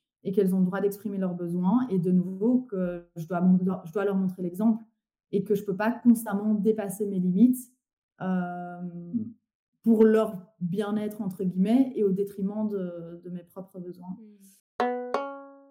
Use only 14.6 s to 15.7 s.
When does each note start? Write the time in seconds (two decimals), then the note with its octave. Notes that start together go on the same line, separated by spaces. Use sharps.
14.80 B3
15.14 C#4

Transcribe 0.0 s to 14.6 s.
et qu'elles ont le droit d'exprimer leurs besoins. Et de nouveau, que je dois, je dois leur montrer l'exemple et que je peux pas constamment dépasser mes limites euh, pour leur bien-être entre guillemets et au détriment de, de mes propres besoins.